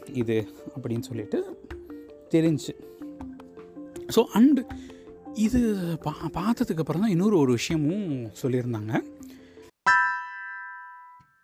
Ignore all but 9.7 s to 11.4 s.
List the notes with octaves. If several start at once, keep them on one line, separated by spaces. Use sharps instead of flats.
B5 E6 G6 A6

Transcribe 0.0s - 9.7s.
இது அப்படின்னு சொல்லிட்டு தெரிஞ்சு. ஸோ அண்டு இது பா பார்த்ததுக்கப்புறம் தான் இன்னொரு ஒரு விஷயமும் சொல்லியிருந்தாங்க.